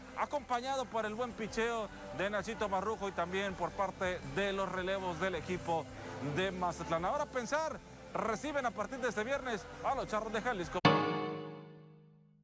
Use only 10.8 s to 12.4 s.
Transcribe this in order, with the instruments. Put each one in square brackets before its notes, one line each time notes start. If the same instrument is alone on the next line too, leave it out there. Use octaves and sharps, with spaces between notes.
[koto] D#3 F#3 G#3 F#4 D5